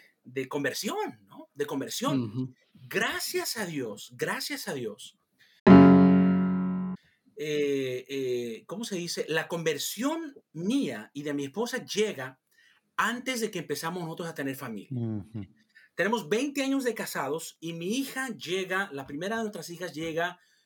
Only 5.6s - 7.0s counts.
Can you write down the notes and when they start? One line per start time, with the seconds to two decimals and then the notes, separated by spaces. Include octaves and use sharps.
5.67 F#2 C#3